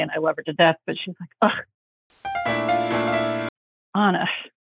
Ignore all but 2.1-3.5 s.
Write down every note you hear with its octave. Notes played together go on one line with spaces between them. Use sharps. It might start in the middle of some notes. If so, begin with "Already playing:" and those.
G5
F5
A#2 A3 D4 E4 E5
F4 F5
A#2 A3 D4
F5
E4 E5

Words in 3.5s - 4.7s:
Ana,